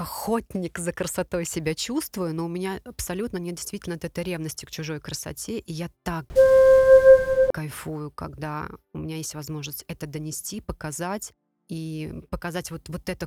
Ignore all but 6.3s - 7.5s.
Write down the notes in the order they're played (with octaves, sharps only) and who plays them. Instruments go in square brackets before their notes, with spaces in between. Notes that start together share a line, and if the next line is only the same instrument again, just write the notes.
[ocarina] C5